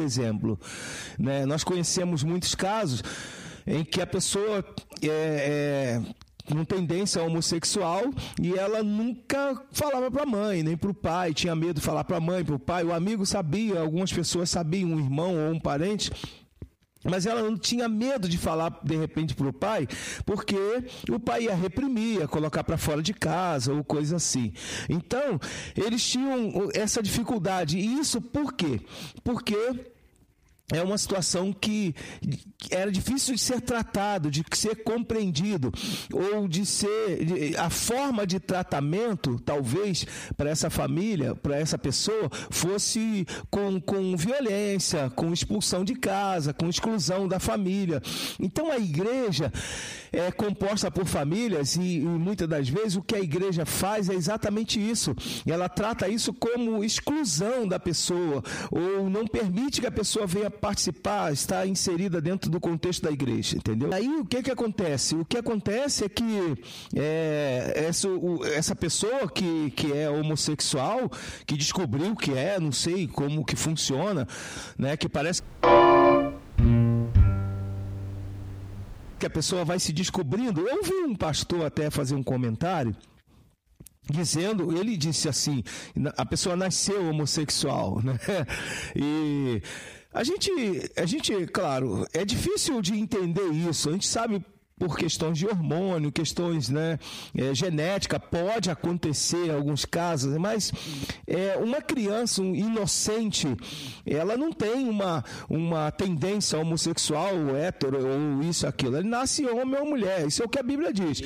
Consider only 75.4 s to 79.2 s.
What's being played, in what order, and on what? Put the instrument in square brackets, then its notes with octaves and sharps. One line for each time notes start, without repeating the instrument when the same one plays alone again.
[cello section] C#3 D5 [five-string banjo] E3 [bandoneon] F4
[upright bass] A#2
G2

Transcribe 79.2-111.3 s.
que a pessoa vai se descobrindo. Eu vi um pastor até fazer um comentário dizendo, ele disse assim, a pessoa nasceu homossexual, né? E a gente, a gente, claro, é difícil de entender isso. A gente sabe por questões de hormônio, questões né, é, genética, pode acontecer em alguns casos, mas é, uma criança um inocente, ela não tem uma, uma tendência homossexual, ou hétero, ou isso, aquilo. Ele nasce homem ou mulher, isso é o que a Bíblia diz. E